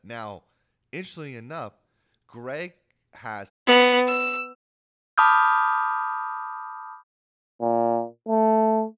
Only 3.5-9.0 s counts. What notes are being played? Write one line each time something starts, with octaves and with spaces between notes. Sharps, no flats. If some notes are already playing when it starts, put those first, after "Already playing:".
B3
E6
A5 B5 D6 D#6 F6 G6
A#2
A3